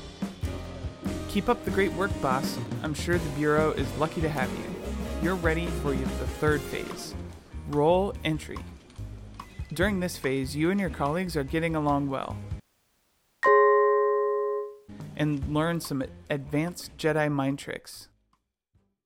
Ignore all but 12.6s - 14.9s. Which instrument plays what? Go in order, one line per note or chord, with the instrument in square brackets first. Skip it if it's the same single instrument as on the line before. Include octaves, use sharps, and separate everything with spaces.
[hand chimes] G#4 C#5 C6 A#6